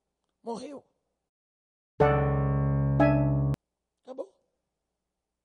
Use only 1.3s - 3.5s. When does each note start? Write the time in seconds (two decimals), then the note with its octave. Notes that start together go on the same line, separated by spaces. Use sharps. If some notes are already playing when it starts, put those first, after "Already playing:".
2.00 C#2 A4 D5 F#5
3.00 D4 E5 G#5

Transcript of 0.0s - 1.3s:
Morreu.